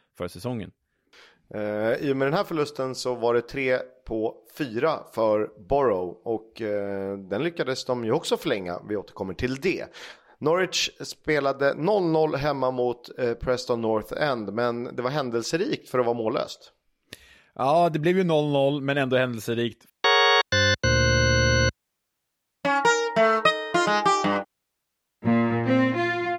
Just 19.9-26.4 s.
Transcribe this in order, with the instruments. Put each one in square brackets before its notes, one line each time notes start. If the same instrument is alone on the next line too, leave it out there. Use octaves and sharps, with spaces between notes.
[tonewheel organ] G#4 A#4 C#5 F#5 A#5 C#6
G2 C5 F#6 A6
D2 A#2 C5 F#6
[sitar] C#4
A#4
A3
D#5
F4
G#3
G4
G2
[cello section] A#2
C4
F4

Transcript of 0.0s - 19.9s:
för säsongen. Eh, I och med den här förlusten så var det tre på fyra för Borough och eh, den lyckades de ju också förlänga. Vi återkommer till det. Norwich spelade 0-0 hemma mot eh, Preston North End men det var händelserikt för att vara mållöst. Ja, det blev ju 0-0, men ändå händelserikt.